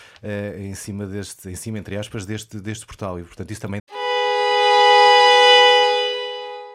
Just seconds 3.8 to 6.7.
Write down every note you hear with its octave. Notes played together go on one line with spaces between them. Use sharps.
G#4 B4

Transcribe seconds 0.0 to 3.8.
eh, em cima deste, em cima entre aspas deste deste portal e portanto isso também